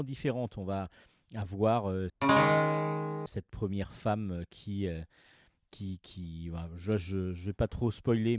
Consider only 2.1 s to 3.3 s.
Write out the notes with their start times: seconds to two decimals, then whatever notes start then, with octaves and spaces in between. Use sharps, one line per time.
2.21 C#3
2.29 G#3
2.36 D#3